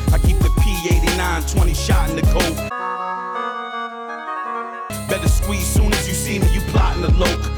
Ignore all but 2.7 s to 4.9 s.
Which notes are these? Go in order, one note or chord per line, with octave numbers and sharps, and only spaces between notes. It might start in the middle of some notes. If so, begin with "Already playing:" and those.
Already playing: B3 C#5
F#3
F#3
B3
A#3 F#5
A#3
A#3
A#3
D#4 G#5
F#5
F#4 D#5
C#5
A#3 B4
A#4
F#4 B4
C#5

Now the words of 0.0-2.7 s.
I keep the P89 20 shot in the coat.